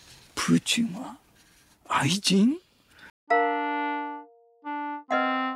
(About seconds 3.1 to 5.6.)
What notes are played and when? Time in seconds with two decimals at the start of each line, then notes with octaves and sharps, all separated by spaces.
3.30 D4 A#4 F5 A#5
4.65 D4
5.11 C4 B4 D#5 F#5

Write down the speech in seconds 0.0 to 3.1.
プーチンは愛人？